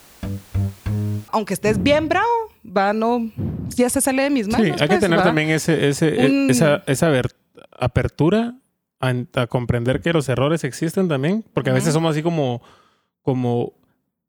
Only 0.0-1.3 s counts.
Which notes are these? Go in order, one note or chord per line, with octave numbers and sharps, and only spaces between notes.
G2
G2
G#2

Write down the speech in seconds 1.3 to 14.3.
Aunque estés bien bravo, ¿va? No, ya se sale de mis manos. Sí, hay que pues, tener ¿va? también ese, ese, Un- esa, esa apertura a, a comprender que los errores existen también, porque a veces somos así como, como